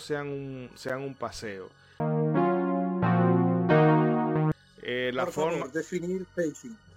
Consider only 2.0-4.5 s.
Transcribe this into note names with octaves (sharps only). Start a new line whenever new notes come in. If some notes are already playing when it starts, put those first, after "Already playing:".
Already playing: D#3 A#3 D#4
F#3 C#4 F4
A#2 F3 C4 F#4
D#3 A#3 D#4 F#4
D#3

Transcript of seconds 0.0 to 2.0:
sean un, sean un paseo.